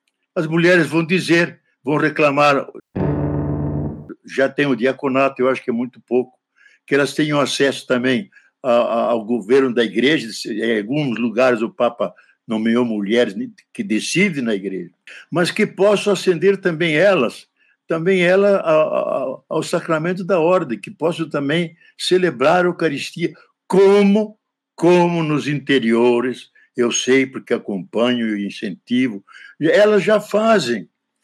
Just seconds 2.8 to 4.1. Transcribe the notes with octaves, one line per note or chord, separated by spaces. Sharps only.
F#1 D2